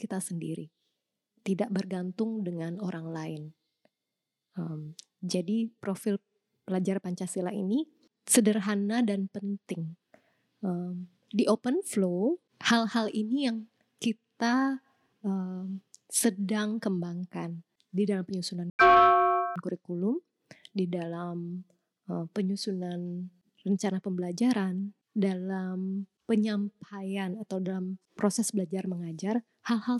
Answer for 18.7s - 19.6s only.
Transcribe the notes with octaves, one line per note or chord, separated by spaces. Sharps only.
F#4 F5 C#6 E6 G6 D7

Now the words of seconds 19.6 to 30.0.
kurikulum, di dalam uh, penyusunan rencana pembelajaran, dalam penyampaian atau dalam proses belajar mengajar, hal-hal